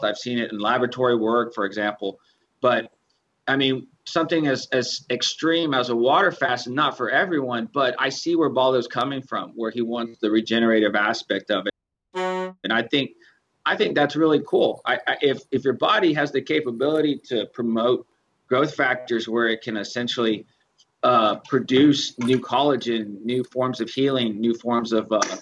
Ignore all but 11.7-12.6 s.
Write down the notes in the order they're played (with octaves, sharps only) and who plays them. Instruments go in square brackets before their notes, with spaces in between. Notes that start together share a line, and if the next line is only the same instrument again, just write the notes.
[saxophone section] F#3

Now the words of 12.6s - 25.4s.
And I think I think that's really cool. I, I, if if your body has the capability to promote growth factors where it can essentially uh, produce new collagen, new forms of healing, new forms of uh,